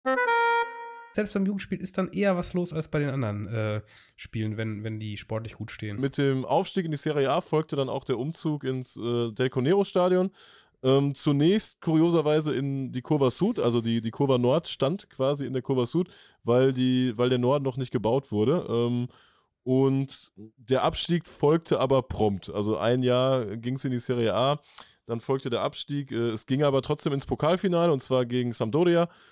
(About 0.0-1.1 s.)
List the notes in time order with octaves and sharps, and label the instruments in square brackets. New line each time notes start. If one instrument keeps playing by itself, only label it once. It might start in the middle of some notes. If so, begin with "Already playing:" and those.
[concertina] C4
B4
A#4